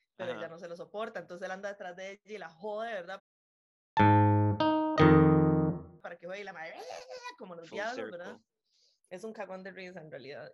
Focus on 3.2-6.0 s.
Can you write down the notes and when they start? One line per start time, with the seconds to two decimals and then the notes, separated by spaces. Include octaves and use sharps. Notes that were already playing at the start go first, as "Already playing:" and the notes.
3.97 G#2 A5
4.60 D#4
4.98 F2 D#3 D#5